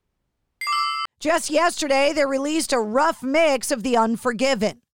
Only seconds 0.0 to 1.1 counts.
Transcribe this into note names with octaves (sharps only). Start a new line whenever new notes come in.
C7
D6
E6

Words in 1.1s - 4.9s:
Just yesterday, they released a rough mix of The Unforgiven.